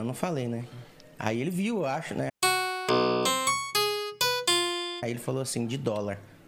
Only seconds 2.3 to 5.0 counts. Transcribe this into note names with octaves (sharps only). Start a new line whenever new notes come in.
F#4
B1
C4
C#6
G#4
B4
F4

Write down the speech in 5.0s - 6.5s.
Aí ele falou assim, de dólar.